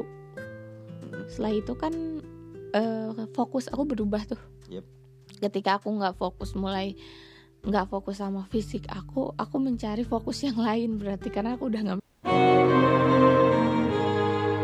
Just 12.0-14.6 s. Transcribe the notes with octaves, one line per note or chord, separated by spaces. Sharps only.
F2 C3 D#3 F#3 F#4
C4 C5
C4 C5
A#3 A#4
G#2 D#3 G#3 G#4